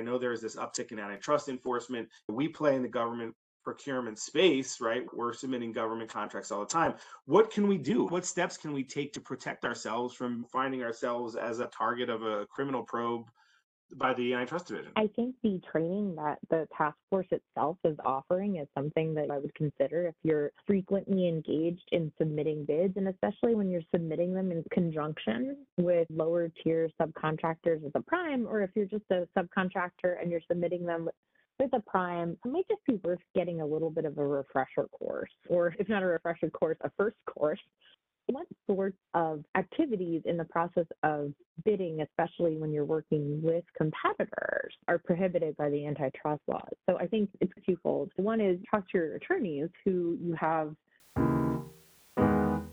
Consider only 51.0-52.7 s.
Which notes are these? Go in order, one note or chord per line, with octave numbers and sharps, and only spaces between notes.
D#2 C#3 E3
E2 D#3 G#3 B3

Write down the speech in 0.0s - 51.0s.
I know there is this uptick in antitrust enforcement. We play in the government procurement space, right? We're submitting government contracts all the time. What can we do? What steps can we take to protect ourselves from finding ourselves as a target of a criminal probe by the antitrust division? I think the training that the task force itself is offering is something that I would consider if you're frequently engaged in submitting bids, and especially when you're submitting them in conjunction with lower tier subcontractors as a prime, or if you're just a subcontractor and you're submitting them with a prime, it might just be worth getting a little bit of a refresher course, or if not a refresher course, a first course what sorts of activities in the process of bidding, especially when you're working with competitors, are prohibited by the antitrust laws? So I think it's twofold. One is talk to your attorneys who you have